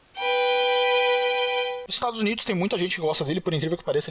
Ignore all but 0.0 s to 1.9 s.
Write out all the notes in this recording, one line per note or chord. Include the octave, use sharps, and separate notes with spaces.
B4 G5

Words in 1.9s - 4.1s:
Estados Unidos tem muita gente que gosta dele, por incrível que pareça.